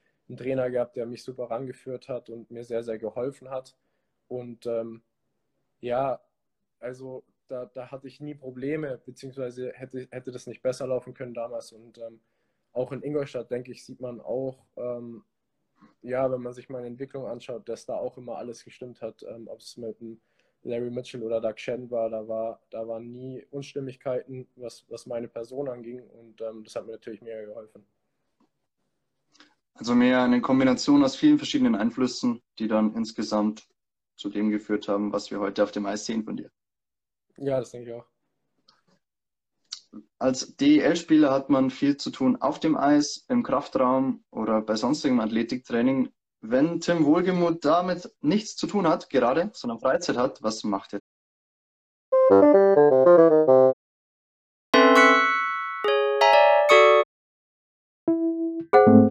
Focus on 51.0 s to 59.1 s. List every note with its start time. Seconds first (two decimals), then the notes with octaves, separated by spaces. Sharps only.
52.12 C5
52.30 G2
52.42 D4
52.54 G3
52.76 D3
52.91 C3
53.05 F3
53.17 E3
53.30 D#3
53.47 C3
54.74 C4 C#4 A4 B4 E5 C6
54.96 C#6 E6 F#6 B6 C#7
55.84 G#4 C#5
56.21 C#5 E5 G#5 A#5
56.33 D5
56.69 F#4 A4 D5 C#6 D#6 C#7
58.08 E4
58.73 G#4 C5 F#5
58.87 G#2 A3 C4